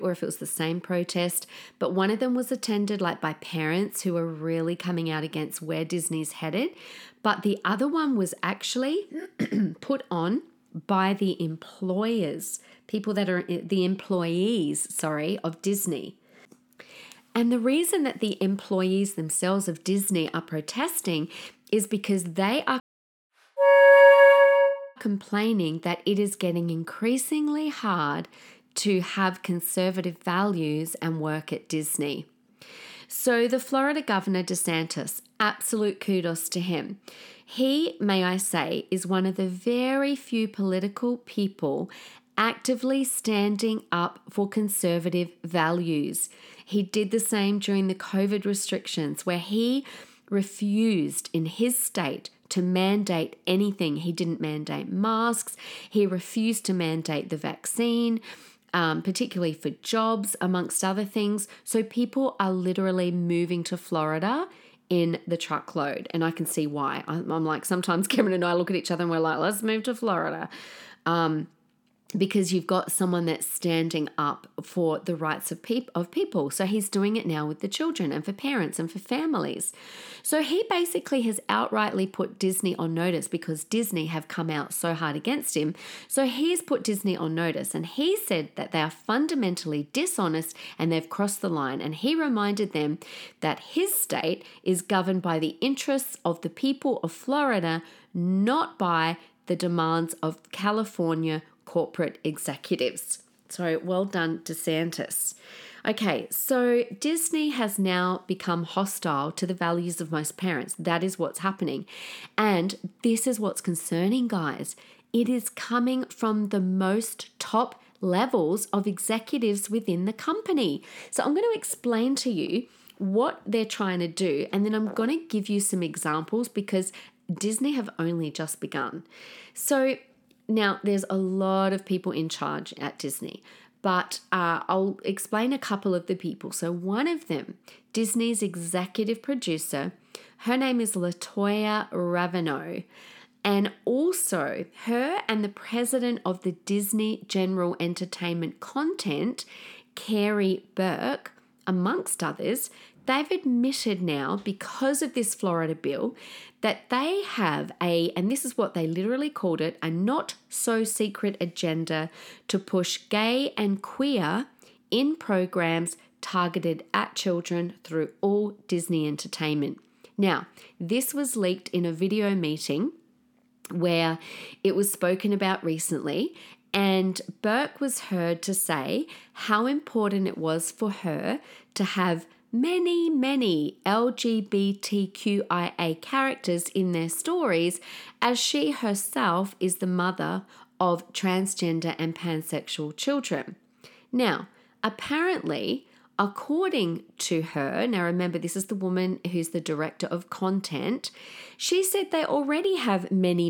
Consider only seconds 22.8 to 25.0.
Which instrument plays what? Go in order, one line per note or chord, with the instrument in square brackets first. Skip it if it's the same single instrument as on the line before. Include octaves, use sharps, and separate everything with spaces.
[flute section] C#5 A#5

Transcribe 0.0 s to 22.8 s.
or if it was the same protest, but one of them was attended like by parents who were really coming out against where Disney's headed. But the other one was actually put on by the employers, people that are the employees, sorry, of Disney. And the reason that the employees themselves of Disney are protesting is because they are